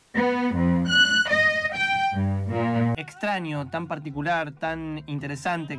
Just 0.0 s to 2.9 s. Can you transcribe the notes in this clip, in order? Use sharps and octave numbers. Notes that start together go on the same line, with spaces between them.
B3
F2
F#6
D#5
G5
G2
A#2